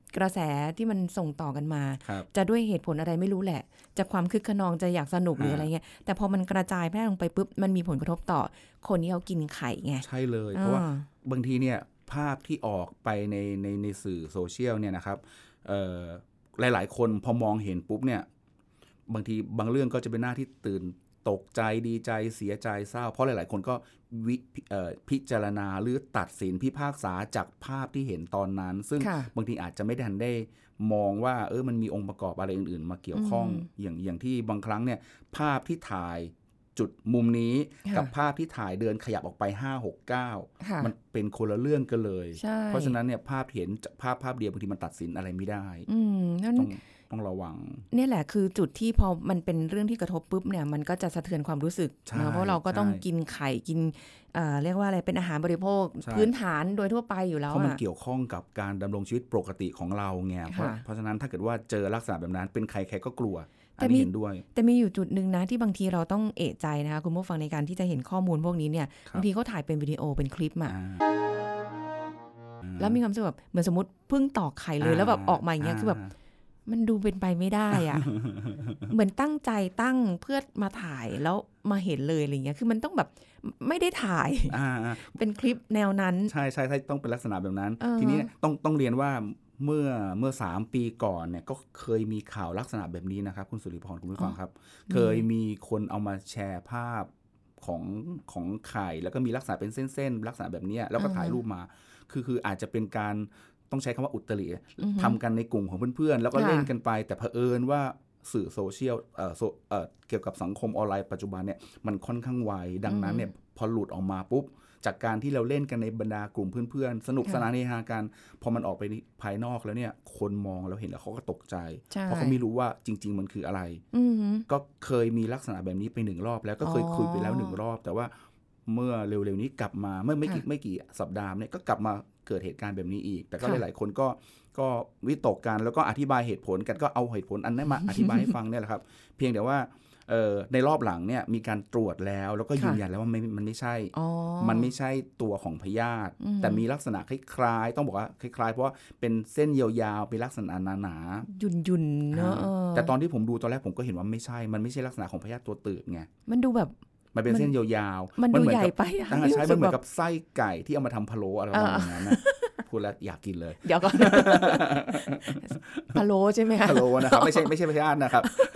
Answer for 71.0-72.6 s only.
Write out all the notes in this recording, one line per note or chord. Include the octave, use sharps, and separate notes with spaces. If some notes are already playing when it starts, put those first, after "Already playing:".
Already playing: D#4 G#4
A#2
G#3
A#2
D#4
A#2
A#2
A#2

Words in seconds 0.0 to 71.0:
กระแสที่มันส่งต่อกันมาครับจะด้วยเหตุผลอะไรไม่รู้แหละจะความคึกขนองจะอยากสนุกหรืออะไรเงี้ยแต่พอมันกระจายแพร่ลงไปปุ๊บมันมีผลกระทบต่อคนที่เขากินไข่ไงใช่เลย เพราะว่าอ่าบางทีเนี่ยภาพที่ออกไปในในในสื่อโซเชียลเนี่ยนะครับเอ่อหลาย ๆ คนพอมองเห็นปุ๊บเนี่ยบางทีบางเรื่องก็จะเป็นหน้าที่ตื่นตกใจดีใจเสียใจเศร้า เพราะหลาย ๆ คนก็วิเอ่อพิจารณาหรือตัดสินพิพากษาจากภาพที่เห็นตอนนั้น ซึ่งค่ะบางทีอาจจะไม่ทันได้มองว่าเออมันมีองค์ประกอบอะไรอื่น ๆ มาเกี่ยวข้องอย่างอย่างที่บางครั้งเนี่ยภาพที่ถ่ายจุดมุมนี้ ค่ะกับภาพที่ถ่ายเดินขยับออกไป 5 6 9 ค่ะมันเป็นคนละเรื่องกันเลยใช่เพราะฉะนั้นเนี่ยภาพเห็นจากภาพภาพเดียวบางทีมันตัดสินอะไรไม่ได้อืมนั่นต้องต้องระวังเนี่ยแหละคือจุดที่พอมันเป็นเรื่องที่กระทบปุ๊บเนี่ยมันก็จะสะเทือนความรู้สึกใช่เนอะเพราะเราก็ต้องใช่กินไข่กินเอ่อเรียกว่าอะไรเป็นอาหารบริโภคใช่พื้นฐานโดยทั่วไปอยู่แล้วเพราะมันอะเกี่ยวข้องกับการดำรงชีวิตปกติของเราไงเพราะค่ะเพราะฉะนั้นถ้าเกิดว่าเจอลักษณะแบบนั้นเป็นใครใครก็กลัวแต่อันนี้มีเห็นด้วย แต่มีอยู่จุดหนึ่งนะที่บางทีเราต้องเอะใจนะคะคุณผู้ฟังในการที่จะเห็นข้อมูลพวกนี้เนี่ยครับบางทีเขาถ่ายเป็นวิดีโอเป็นคลิปอะอ่า